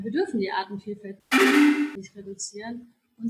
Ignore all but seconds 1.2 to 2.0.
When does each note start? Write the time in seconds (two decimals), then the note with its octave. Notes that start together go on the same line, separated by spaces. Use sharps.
1.32 C4
1.39 G4
1.46 C4
1.53 D4